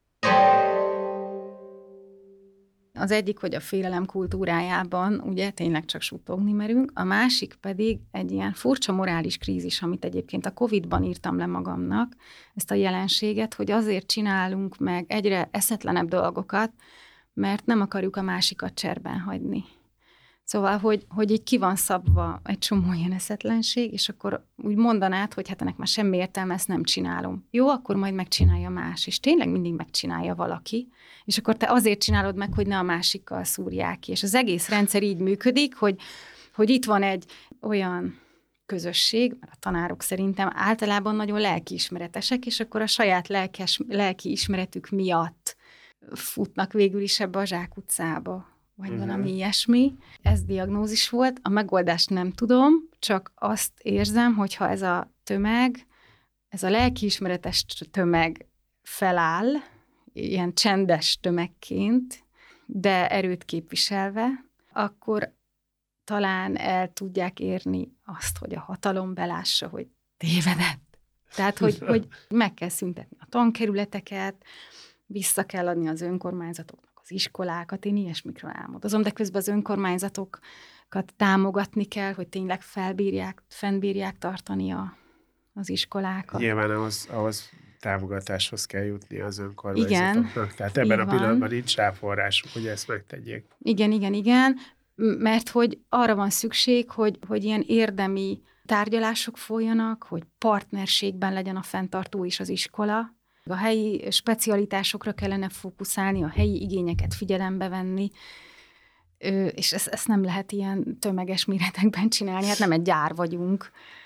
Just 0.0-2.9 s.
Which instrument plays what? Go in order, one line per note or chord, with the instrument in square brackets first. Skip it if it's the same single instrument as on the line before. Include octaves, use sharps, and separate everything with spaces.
[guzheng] G3 A4 C5 C#5 D#5